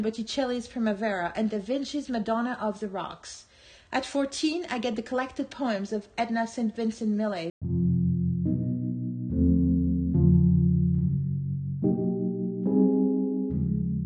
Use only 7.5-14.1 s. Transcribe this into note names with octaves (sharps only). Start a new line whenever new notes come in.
F2 C3 F3
B2 F#3 B3 D#4
D#2 D3 F3 A3 C4
E2 C#3 F3
F#2 C#3 F#3
B2 F#3 A#3 D#4 G4
G3 C4 D#4 G#4
D#2 C#3 F3 G#3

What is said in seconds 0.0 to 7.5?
Botticelli's Primavera and Da Vinci's Madonna of the Rocks. At 14, I get the collected poems of Edna St. Vincent Millay